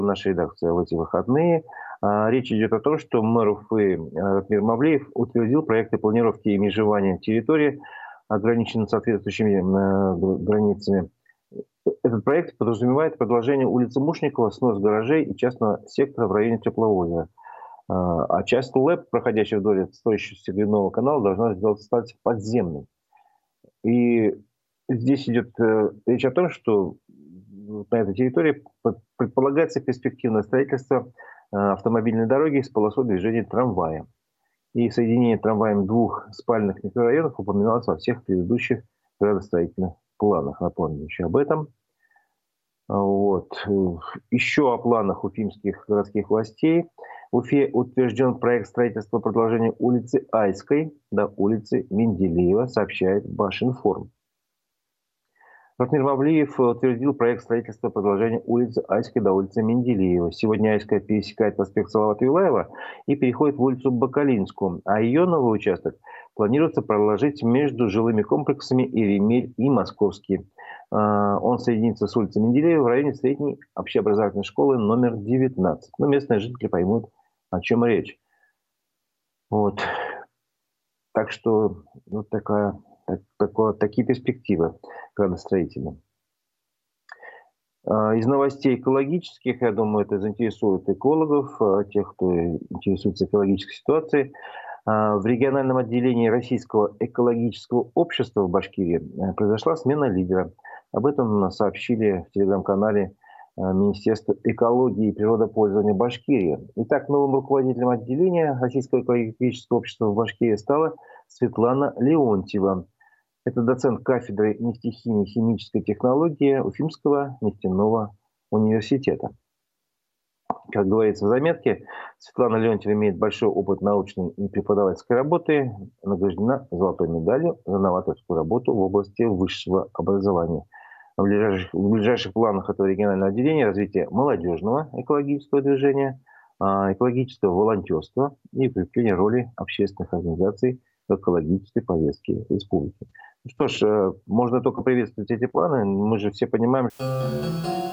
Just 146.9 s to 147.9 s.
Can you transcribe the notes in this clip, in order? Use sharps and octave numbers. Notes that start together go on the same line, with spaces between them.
C3
D2
E3
F#3 F4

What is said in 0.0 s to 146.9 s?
наша редакция в эти выходные. А, речь идет о том, что мэр Уфы Ратмир Мавлеев утвердил проекты планировки и межевания территории ограничена соответствующими границами. Этот проект подразумевает продолжение улицы Мушникова, снос гаражей и частного сектора в районе Тепловозера. А часть ЛЭП, проходящая вдоль стоящего стеклянного канала, должна сделать стать подземной. И здесь идет э, речь о том, что на этой территории предполагается перспективное строительство э, автомобильной дороги с полосой движения трамвая и соединение трамваем двух спальных микрорайонов упоминалось во всех предыдущих градостроительных планах. Напомню еще об этом. Вот. Еще о планах уфимских городских властей. Уфе утвержден проект строительства продолжения улицы Айской до улицы Менделеева, сообщает Башинформ. Ратмир Мавлиев утвердил проект строительства продолжения улицы Айской до улицы Менделеева. Сегодня Айская пересекает проспект Салавата Юлаева и переходит в улицу Бакалинскую, а ее новый участок планируется проложить между жилыми комплексами Иремель и Московский. А, он соединится с улицей Менделеева в районе средней общеобразовательной школы номер 19. Но местные жители поймут, о чем речь. Вот. Так что вот такая так, такое, такие перспективы градостроительные. А, из новостей экологических, я думаю, это заинтересует экологов, а, тех, кто интересуется экологической ситуацией. А, в региональном отделении Российского экологического общества в Башкирии произошла смена лидера. Об этом сообщили в телеграм-канале Министерства экологии и природопользования Башкирии. Итак, новым руководителем отделения Российского экологического общества в Башкирии стала Светлана Леонтьева. Это доцент кафедры нефтехимии и химической технологии Уфимского нефтяного университета. Как говорится в заметке, Светлана Леонтьева имеет большой опыт научной и преподавательской работы, награждена золотой медалью за новаторскую работу в области высшего образования. В ближайших, в ближайших планах этого регионального отделения развитие молодежного экологического движения, а, экологического волонтерства и укрепление роли общественных организаций в экологической повестке республики. Ну что ж, э, можно только приветствовать эти планы. Мы же все понимаем,